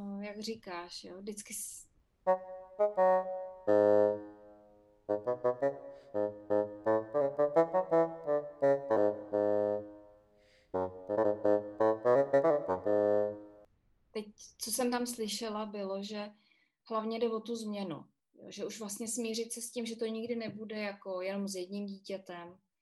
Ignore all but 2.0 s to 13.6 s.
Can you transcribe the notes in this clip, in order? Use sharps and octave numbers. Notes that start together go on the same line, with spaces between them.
F#3
G#3
F#3
G#2
G#2
B2
B2
C#3
G#2
G#2
A2
D3
C#3
D3
E3
F#3
E3
D3
C#3
A2
G#2
G#2
F#2
G#2
A2
G#2
G#2
A2
B2
C#3
C#3
E3
D3
F#2
G#2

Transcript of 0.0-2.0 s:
jak říkáš, jo. Vždycky,